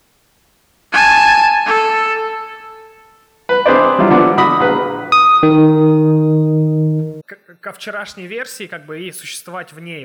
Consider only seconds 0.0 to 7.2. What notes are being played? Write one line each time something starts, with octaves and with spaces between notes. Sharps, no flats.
G#5 A5
A4
B4
C4 D4 G#4 B4 C5 D5
F#3 G3 D4 E4 F4
D3 F3 B3 D4
D3 F#4 B5 D#6
A#1 B4
D#6
D#3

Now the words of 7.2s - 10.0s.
ко вчерашней версии как бы и существовать в ней.